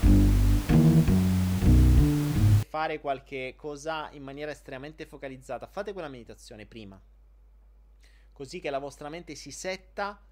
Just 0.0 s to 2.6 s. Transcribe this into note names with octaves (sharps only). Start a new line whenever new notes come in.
G1 G2
D#2 E3
F#2
B1 F#2
D3
F#1 G#2